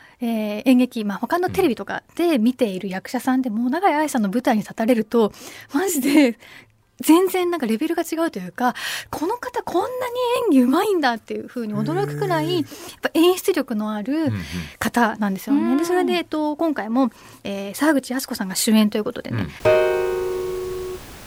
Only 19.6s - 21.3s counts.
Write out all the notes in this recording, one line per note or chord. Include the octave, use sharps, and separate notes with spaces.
F#4 G4 A#4 C5 D#5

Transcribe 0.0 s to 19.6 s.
えー演劇、まあ、他のテレビとかで見ている役者さんでも永井愛さんの舞台に立たれるとマジで全然なんかレベルが違うというかこの方こんなに演技うまいんだっていうふうに驚くくらいやっぱ演出力のある方なんですよね。うん。でそれで、えっと、今回も、えー沢口靖子さんが主演ということでね、うん。